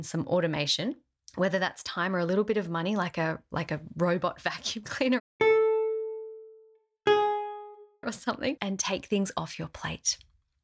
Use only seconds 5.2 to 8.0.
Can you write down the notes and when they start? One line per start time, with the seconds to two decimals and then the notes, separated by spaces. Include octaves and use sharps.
5.41 A4
7.07 G#4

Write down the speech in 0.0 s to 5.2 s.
some automation whether that's time or a little bit of money like a like a robot vacuum cleaner